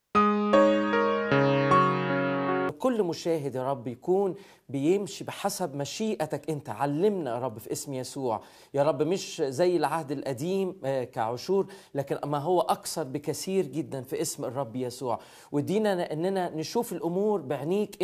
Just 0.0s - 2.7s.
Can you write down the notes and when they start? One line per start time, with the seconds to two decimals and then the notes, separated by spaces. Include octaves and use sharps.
0.15 G#3 D#6
0.53 D#4 C#5
0.93 A#4
1.31 C#3
1.71 F#3 C#6
2.10 C#4
2.48 F#4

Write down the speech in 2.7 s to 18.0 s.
كل مشاهد يا رب يكون بيمشي بحسب مشيئتك أنت. علمنا يا رب في اسم يسوع. يا رب مش زي العهد القديم آه، كعشور لكن ما هو أكثر بكثير جدا في اسم الرب يسوع. ودينا إننا نشوف الأمور بعينيك